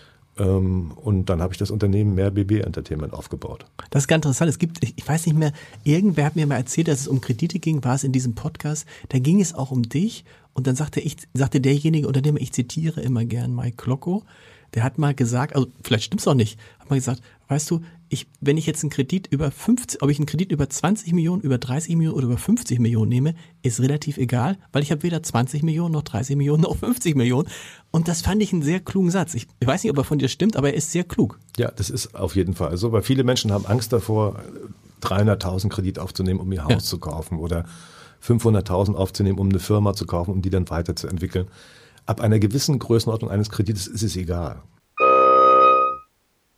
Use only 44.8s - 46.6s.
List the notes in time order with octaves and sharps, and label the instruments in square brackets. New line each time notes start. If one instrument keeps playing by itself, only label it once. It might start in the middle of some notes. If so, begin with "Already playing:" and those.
[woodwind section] C2 D#6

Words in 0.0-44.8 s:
Ähm, Und dann habe ich das Unternehmen mehr BB Entertainment aufgebaut. Das ist ganz interessant. Es gibt, ich ich weiß nicht mehr, irgendwer hat mir mal erzählt, dass es um Kredite ging, war es in diesem Podcast. Da ging es auch um dich. Und dann sagte ich, sagte derjenige Unternehmer, ich zitiere immer gern Mike Klocko, der hat mal gesagt, also vielleicht stimmt's auch nicht, hat mal gesagt, weißt du, ich, wenn ich jetzt einen Kredit über 50, ob ich einen Kredit über 20 Millionen, über 30 Millionen oder über 50 Millionen nehme, ist relativ egal, weil ich habe weder 20 Millionen noch 30 Millionen noch 50 Millionen. Und das fand ich einen sehr klugen Satz. Ich, ich weiß nicht, ob er von dir stimmt, aber er ist sehr klug. Ja, das ist auf jeden Fall so, weil viele Menschen haben Angst davor, 300.000 Kredit aufzunehmen, um ihr Haus ja. zu kaufen oder 500.000 aufzunehmen, um eine Firma zu kaufen, um die dann weiterzuentwickeln. Ab einer gewissen Größenordnung eines Kredites ist es egal.